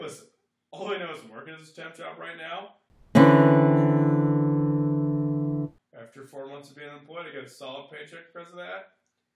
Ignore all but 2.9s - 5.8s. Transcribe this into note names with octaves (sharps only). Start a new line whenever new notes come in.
D3 E3 C4 C#4